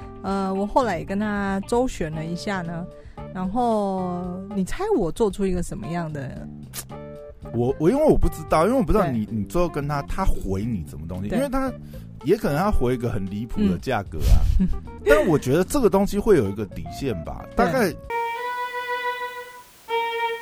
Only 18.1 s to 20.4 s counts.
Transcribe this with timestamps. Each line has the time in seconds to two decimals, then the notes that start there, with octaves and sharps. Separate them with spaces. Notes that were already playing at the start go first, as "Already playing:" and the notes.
Already playing: A#4
18.40 B4
19.89 A#4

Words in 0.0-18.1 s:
呃，我后来也跟他周旋了一下呢，然后你猜我做出一个什么样的？我我因为我不知道，因为我不知道你你最后跟他他回你什么东西，因为他也可能他回一个很离谱的价格啊。嗯、但我觉得这个东西会有一个底线吧，大概